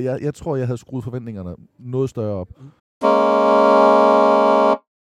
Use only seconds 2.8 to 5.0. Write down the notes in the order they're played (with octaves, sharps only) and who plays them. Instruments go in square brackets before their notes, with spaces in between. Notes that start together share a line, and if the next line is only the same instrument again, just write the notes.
[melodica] G#3 A#3 C#4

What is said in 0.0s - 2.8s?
Jeg, jeg tror, jeg havde skruet forventningerne noget større op.